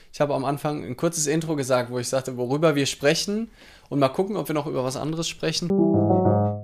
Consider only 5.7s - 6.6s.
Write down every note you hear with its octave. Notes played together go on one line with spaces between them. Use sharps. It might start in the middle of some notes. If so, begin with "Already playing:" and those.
Already playing: G3
E3
G#2
F#3
G#2